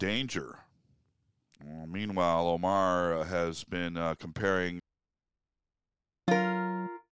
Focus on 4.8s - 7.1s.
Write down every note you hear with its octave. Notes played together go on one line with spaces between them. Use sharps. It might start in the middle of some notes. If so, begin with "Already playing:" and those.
F#3 F4 A#4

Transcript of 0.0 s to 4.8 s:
danger. Meanwhile, Omar has been uh, comparing